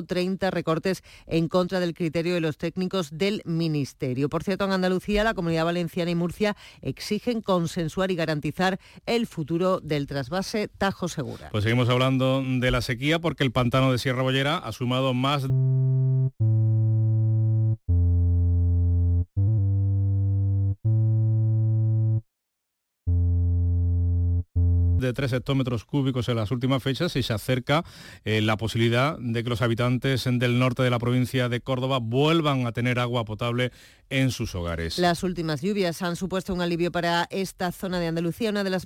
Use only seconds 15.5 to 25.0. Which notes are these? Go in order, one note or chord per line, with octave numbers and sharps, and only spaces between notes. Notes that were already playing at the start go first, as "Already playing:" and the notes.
Already playing: C3
A2
F2
G2
A2
G2
A2
F2
F2